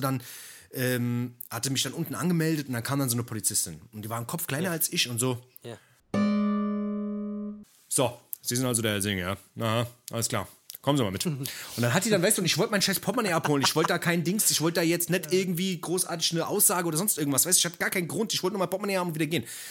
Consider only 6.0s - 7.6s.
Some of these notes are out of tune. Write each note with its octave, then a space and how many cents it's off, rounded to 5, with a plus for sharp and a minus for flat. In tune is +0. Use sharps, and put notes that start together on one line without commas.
G#3 +0 D5 +0